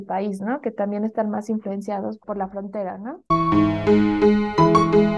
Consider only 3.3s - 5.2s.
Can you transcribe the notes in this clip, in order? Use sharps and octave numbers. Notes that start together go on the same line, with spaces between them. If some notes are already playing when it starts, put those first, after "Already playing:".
Already playing: E3 C#6
G#2
G#3
G#3
E3 B5
C#6
G#3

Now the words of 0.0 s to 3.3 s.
país, ¿no? Que también están más influenciados por la frontera, ¿no?